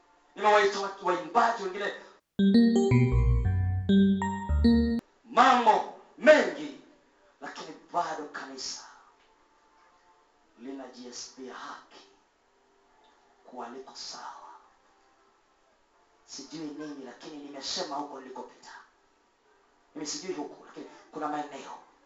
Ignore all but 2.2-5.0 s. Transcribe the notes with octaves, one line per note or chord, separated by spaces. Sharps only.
G3
A#3
G4
B2
A#1
F#2
G3
A#5
D2
A#3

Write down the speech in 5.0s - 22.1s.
mambo mengi lakini bado kanisa linajiesbia haki kuwa sawa. Sijui nini lakini nimesema huko nilikopita. Mimi sijui huku lakini kuna maeneo.